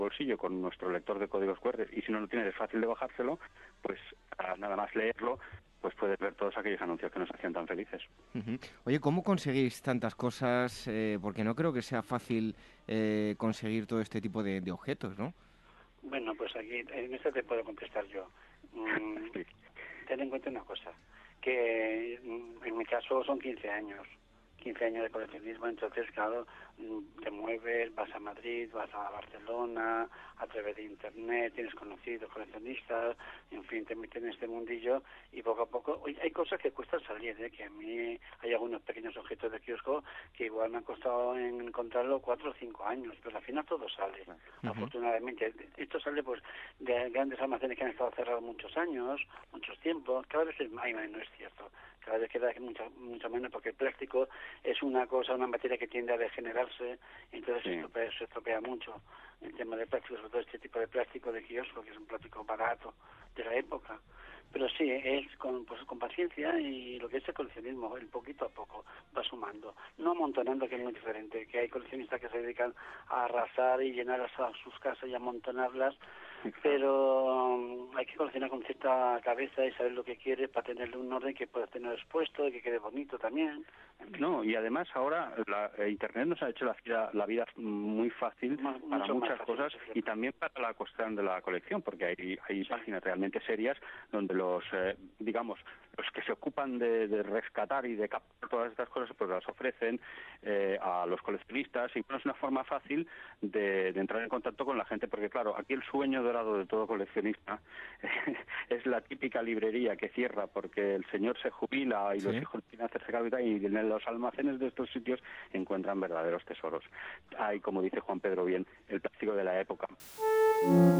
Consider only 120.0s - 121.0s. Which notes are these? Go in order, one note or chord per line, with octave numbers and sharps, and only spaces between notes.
A4
F3 C#4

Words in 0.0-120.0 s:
bolsillo con nuestro lector de códigos QR y si no lo tiene es fácil de bajárselo, pues nada más leerlo pues puedes ver todos aquellos anuncios que nos hacían tan felices. Oye, ¿cómo conseguís tantas cosas? Eh, porque no creo que sea fácil eh, conseguir todo este tipo de, objetos, ¿no? Bueno, pues aquí en esto te puedo contestar yo. Mm, ten en cuenta una cosa, que mm, en mi caso son 15 años. 15 años de coleccionismo, entonces, claro, te mueves, vas a Madrid, vas a Barcelona, a través de Internet, tienes conocidos coleccionistas, en fin, te metes en este mundillo y poco a poco, oye, hay cosas que cuestan salir, ¿eh? que a mí hay algunos pequeños objetos de kiosco que igual me han costado encontrarlo cuatro o cinco años, pero al final todo sale, afortunadamente. Esto sale pues de grandes almacenes que han estado cerrados muchos años, muchos tiempos, cada vez es más, no es cierto, cada vez queda mucho, mucho menos porque el plástico es una cosa, una materia que tiende a entonces se, estropea, mucho el tema de plástico, sobre todo este tipo de plástico de kiosco, que es un plástico barato de la época. Pero sí, es con, pues, con paciencia y lo que es el coleccionismo, el poquito a poco va sumando. No amontonando, que es muy diferente, que hay coleccionistas que se dedican a arrasar y llenar a sus casas y amontonarlas pero um, hay que coleccionar con cierta cabeza y saber lo que quiere para tenerle un orden que pueda tener expuesto y que quede bonito también. No, y además ahora la, eh, Internet nos ha hecho la vida, la vida muy fácil para muchas cosas y también para la cuestión de la colección, porque hay, hay páginas realmente serias donde los, eh, digamos, los que se ocupan de, rescatar y de captar todas estas cosas, pues las ofrecen eh, a los coleccionistas y bueno, es una forma fácil de, entrar en contacto con la gente, porque claro, aquí el sueño dorado de todo coleccionista es la típica librería que cierra porque el señor se jubila y los hijos tienen que hacerse capital y en los almacenes de estos sitios encuentran verdaderos tesoros. Hay, como dice Juan Pedro bien, el plástico de la época